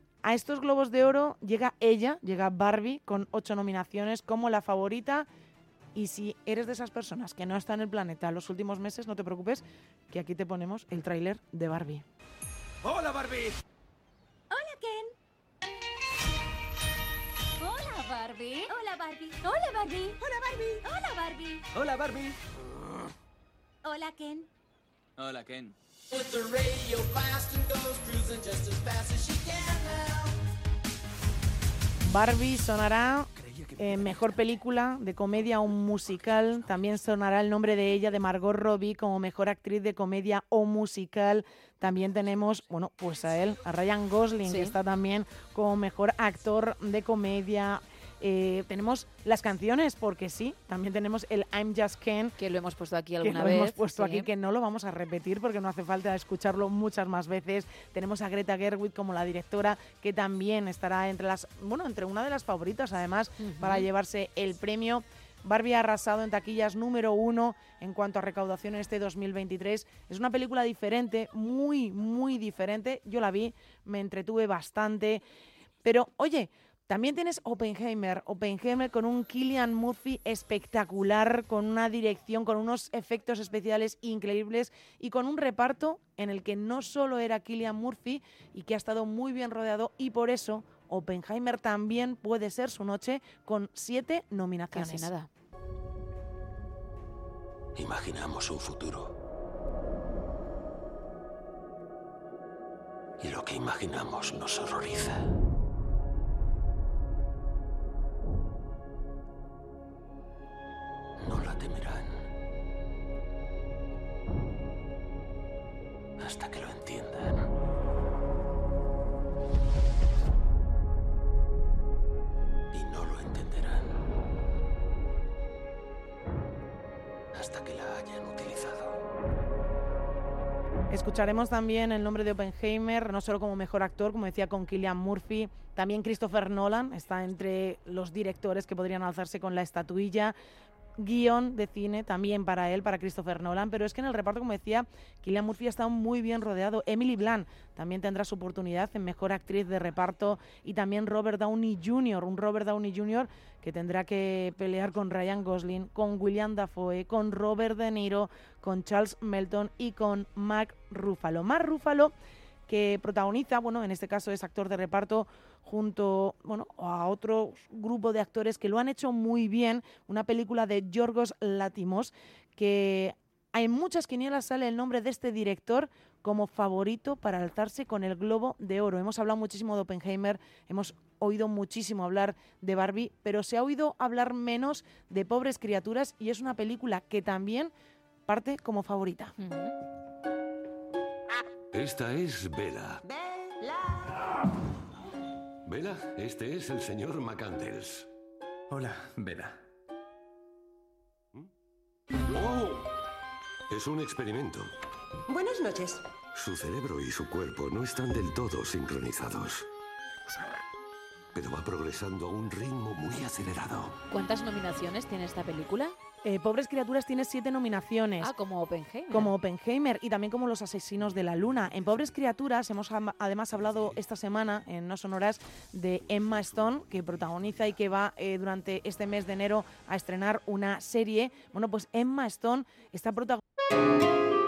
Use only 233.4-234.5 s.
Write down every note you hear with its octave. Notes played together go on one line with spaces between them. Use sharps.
C#5
D2 C3 E3 G#4
E4 F4
G4